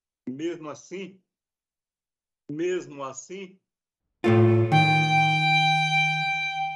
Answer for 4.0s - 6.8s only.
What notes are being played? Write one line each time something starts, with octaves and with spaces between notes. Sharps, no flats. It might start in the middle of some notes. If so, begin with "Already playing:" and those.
A2 A3 F4
D#3 G5